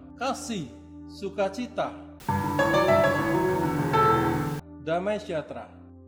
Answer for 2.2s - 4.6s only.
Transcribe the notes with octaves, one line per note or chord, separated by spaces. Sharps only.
G2
D3
A1 C#5
F#3 D5
G2 E5
D3 C#5
A1
F#3
E2
D3
E1
E1 A4
E2
D3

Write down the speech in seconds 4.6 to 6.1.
damai sejahtera.